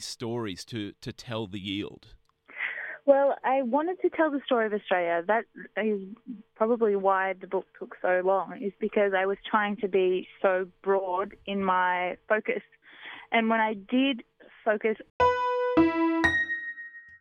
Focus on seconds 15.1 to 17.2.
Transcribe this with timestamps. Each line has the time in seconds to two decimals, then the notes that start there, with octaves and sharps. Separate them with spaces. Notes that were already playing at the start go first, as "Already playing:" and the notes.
15.20 B4
15.77 E4
16.24 A#6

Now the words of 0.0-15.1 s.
stories to, to tell the yield? Well, I wanted to tell the story of Australia. That is probably why the book took so long, is because I was trying to be so broad in my focus. And when I did focus